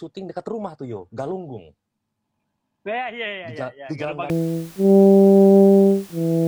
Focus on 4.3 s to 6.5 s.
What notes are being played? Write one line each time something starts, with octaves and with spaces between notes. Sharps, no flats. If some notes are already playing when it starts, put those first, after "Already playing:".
Already playing: E3
G3
E3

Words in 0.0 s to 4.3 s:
syuting dekat rumah tuh yo. Galunggung. Ya ya ya di, ya, ya. di Galunggung.